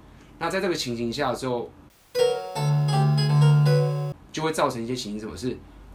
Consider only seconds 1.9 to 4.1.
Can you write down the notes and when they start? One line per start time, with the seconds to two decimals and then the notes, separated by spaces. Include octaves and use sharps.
2.15 B4
2.19 F#3 A#4
2.56 D2 A4
2.88 G#4
2.93 D2 G4
3.18 G#4
3.29 D3
3.42 A#4
3.66 F#3 B4